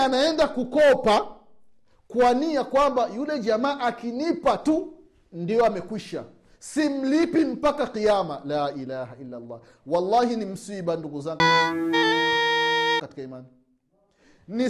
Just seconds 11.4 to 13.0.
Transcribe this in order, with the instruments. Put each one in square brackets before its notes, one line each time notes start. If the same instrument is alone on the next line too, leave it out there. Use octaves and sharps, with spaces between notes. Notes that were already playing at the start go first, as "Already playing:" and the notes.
Already playing: [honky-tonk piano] E3 [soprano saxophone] B4
[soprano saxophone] A#4
A4
A#4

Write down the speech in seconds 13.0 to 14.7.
katika imani ni